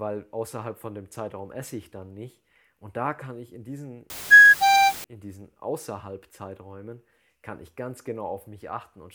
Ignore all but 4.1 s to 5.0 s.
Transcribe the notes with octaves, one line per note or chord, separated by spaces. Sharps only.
G#6
G5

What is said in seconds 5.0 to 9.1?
in diesen außerhalb Zeiträumen, kann ich ganz genau auf mich achten und